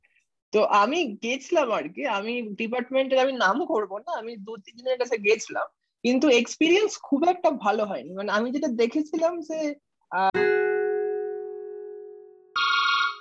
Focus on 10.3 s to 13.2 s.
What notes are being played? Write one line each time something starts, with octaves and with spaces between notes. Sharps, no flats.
F#4 G#4
C#6 D#6 F6